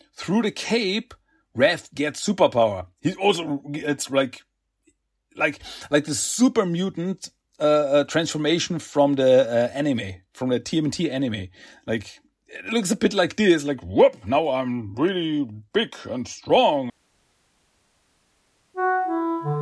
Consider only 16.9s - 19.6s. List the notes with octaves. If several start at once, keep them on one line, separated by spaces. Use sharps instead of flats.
F#4
E4
D3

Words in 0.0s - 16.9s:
through the cape, Raph gets superpower. He also gets like, like, like the super mutant, uh, uh transformation from the uh, anime, from the TMNT anime. Like, it looks a bit like this, like, whoop, now I'm really big and strong